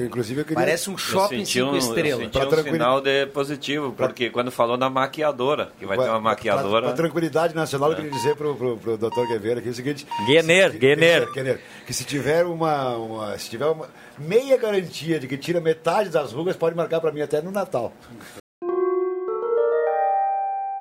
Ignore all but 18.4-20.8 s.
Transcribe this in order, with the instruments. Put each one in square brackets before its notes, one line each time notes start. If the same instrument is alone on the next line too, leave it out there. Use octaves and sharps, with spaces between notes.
[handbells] F4
F#4
A4
A#4
D5
D#5
G5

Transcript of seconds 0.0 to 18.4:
inclusive, eu queria... Parece um shopping cinco um, estrelas. Eu senti um sinal de positivo, porque pra... quando falou na maquiadora, que vai pra, ter uma maquiadora... Para tranquilidade nacional, é. eu queria dizer para o doutor Guevara aqui o seguinte... Guener, Guener. Que se tiver uma, uma, se tiver uma meia garantia de que tira metade das rugas, pode marcar para mim até no Natal.